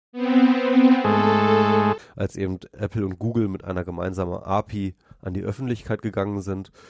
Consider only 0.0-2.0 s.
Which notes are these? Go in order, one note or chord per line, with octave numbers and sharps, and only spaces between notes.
B3 C4
G#2 G#3 A3 A4